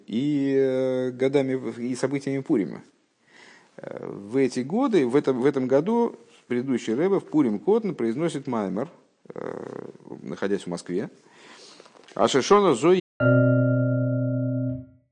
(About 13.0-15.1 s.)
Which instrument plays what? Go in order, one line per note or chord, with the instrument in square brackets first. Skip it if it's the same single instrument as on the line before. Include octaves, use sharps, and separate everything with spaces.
[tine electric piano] B2 C4 D5 D#5 F6